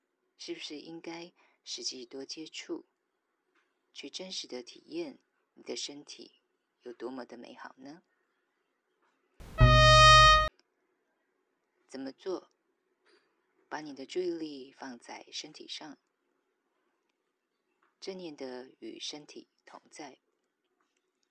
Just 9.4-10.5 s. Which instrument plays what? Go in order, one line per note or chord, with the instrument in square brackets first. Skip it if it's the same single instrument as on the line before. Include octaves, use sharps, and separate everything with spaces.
[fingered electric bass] G#1 [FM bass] B2 [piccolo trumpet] D#5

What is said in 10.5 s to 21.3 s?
怎么做？把你的注意力放在身体上，正念的与身体同在，